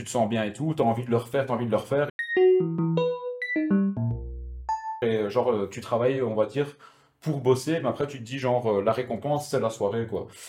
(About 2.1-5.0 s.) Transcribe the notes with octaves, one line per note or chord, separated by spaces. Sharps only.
A#6
F#4
E3
E3
B4
B6
D#4
G3
A#2
B1
A5